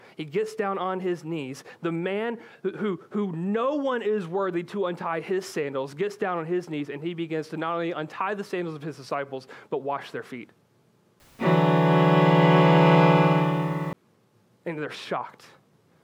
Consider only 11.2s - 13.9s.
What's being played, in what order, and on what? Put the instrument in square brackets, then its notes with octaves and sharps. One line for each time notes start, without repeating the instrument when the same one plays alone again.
[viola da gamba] D3 E3 F#3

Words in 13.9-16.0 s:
And they're shocked.